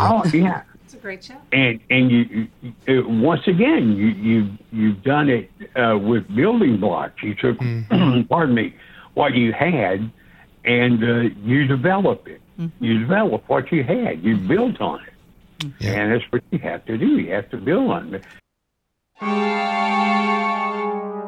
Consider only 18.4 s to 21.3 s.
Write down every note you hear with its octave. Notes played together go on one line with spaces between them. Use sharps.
G3 G#3 F5 G5 A5 C#6